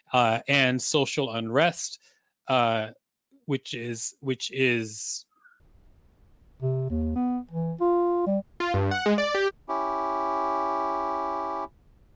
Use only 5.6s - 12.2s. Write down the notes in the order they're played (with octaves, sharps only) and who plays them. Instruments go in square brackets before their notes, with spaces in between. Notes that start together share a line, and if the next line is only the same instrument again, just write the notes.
[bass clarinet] C3
D#2
B3
E3
F4
G3
[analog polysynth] F4
G2
F#5
G#3
D5
G4
[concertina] C#4 E4 G4